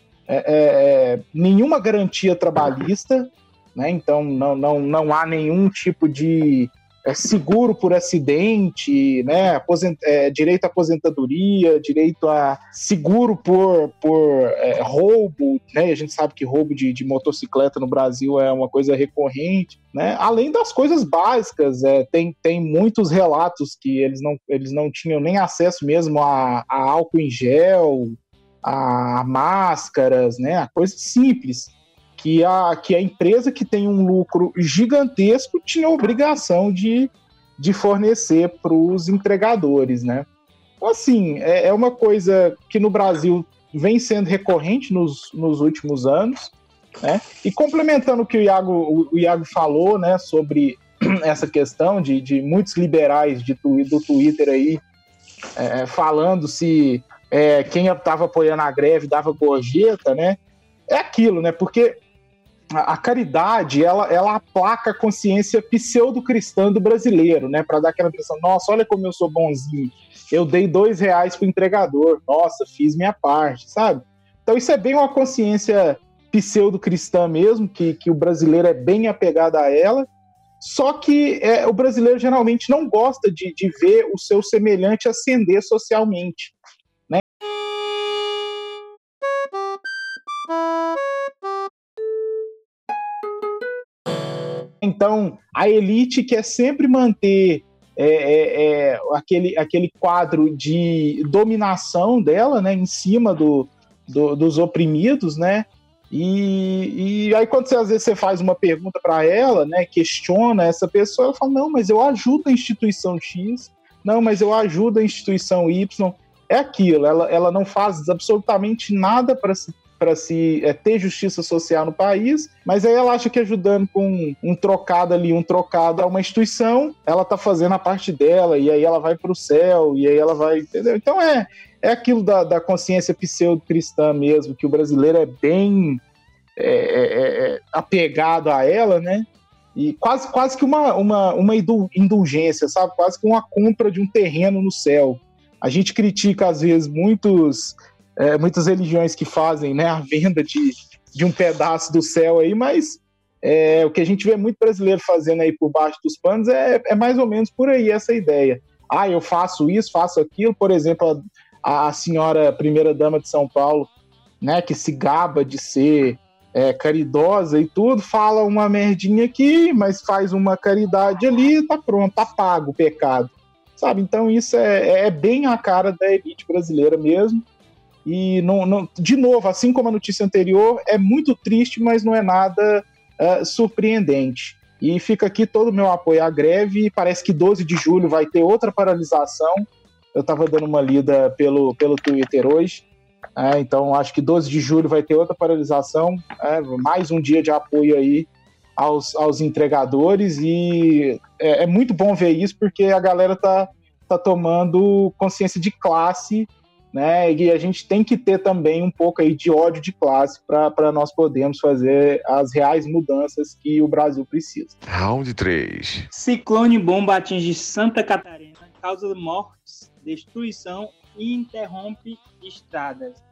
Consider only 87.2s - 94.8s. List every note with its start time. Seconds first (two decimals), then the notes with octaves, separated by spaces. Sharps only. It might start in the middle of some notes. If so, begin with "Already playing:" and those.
87.42 G#4 D6
89.23 C#5
89.53 G4
89.85 G6
90.28 D6
90.49 E4
90.96 C#5
91.43 G4
91.97 A4
92.89 G#5
93.23 G#4
93.42 G#4
93.61 B4
94.06 B2 D3 E3 F#3